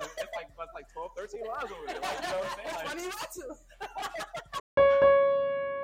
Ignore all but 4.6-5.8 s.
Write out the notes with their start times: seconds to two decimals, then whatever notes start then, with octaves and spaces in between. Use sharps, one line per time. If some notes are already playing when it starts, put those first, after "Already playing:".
4.77 C#5
5.02 C#5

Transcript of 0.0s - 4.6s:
It's, it's like it's like 12, 13 lines over there. Like, you know what I'm saying? That's Like, funny you want to.